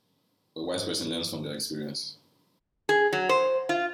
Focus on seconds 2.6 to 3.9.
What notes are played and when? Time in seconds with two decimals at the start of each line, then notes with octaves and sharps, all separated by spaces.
2.89 G#4
3.13 F#3
3.29 C5
3.69 F4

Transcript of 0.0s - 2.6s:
a wise person learns from their experience,